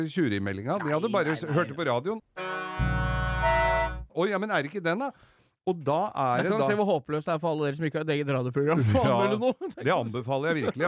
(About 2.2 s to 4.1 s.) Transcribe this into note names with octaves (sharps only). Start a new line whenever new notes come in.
D#3 F#3
A#1 C#3 F3
E5 A#5